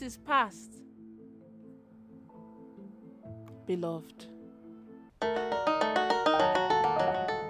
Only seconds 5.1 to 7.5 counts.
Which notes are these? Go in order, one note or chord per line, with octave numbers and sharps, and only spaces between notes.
A3 A#4
F#4
A#4 D5
D#4
A3
F#4
A#4
D#4
G5
F#3 A5
F#4 A#5
A4 A5
A#3 F#5
F#3 D#5
F#5
F#4
A4